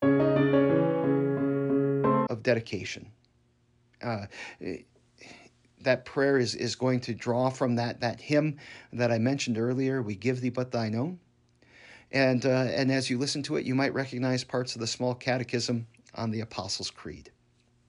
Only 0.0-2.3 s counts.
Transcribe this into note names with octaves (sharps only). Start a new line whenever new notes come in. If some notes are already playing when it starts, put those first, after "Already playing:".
C#3 C#4 C#5
D#4 D#5
C#3 D4 D5
C#4 C#5
E3
C#3
C#3
C#3
A3 C4 C5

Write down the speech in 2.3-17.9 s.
of dedication. Uh, that prayer is, is going to draw from that, that hymn that I mentioned earlier, We Give Thee But Thine Own. And, uh, and as you listen to it, you might recognize parts of the small catechism on the Apostles' Creed.